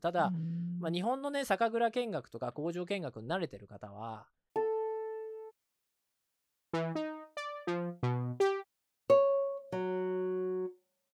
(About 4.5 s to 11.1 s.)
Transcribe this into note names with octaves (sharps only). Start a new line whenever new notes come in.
A4
E3
D#4
D5
F3
B2
G4
C#5
F#3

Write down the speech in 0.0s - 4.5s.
ただ、うんまあ、日本のね、酒蔵見学とか工場見学に慣れてる方は、